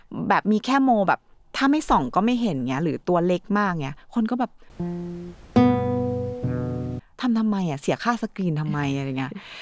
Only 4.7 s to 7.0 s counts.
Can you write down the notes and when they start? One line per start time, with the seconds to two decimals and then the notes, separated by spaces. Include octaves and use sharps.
4.80 F3
5.56 G2 B2 B3
6.43 F2 B2 D3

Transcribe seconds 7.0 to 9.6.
ทำทำไมอะเสียค่าสกรีนทำไมอะไรเงี้ย